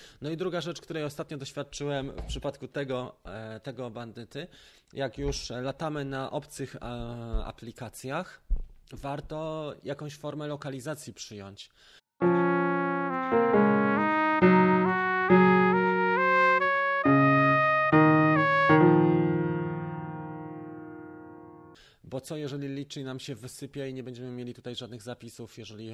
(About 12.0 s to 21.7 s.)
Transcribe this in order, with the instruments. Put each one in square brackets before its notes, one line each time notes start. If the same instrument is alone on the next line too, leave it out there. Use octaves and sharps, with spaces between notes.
[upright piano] F3 [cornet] C#4
[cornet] C4
[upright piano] A#3
[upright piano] G#3 [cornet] C#4
[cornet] D#4
[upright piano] F#3 [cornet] D#4
[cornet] F#4
[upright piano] F#3 [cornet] G#4
[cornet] A#4
C5
C#5
[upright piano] C#3 [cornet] D#5
[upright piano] D#3 [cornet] D#5
[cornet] C#5
[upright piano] D#3
F3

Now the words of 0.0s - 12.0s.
No i druga rzecz, której ostatnio doświadczyłem w przypadku tego, e, tego bandyty, jak już latamy na obcych e, aplikacjach, warto jakąś formę lokalizacji przyjąć.